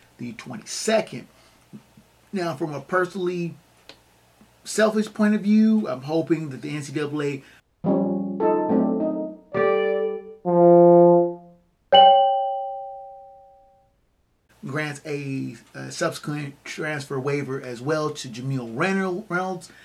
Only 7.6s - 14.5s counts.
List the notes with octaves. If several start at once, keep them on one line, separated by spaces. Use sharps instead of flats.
F3 G3 C#4
D#4 F4 A4
F#3 A3 C4 D4
D#4
G3 G4 A4 D5
F3
C#5 G5 F#7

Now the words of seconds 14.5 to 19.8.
grants a, a, subsequent transfer waiver as well to Jamille Reynolds,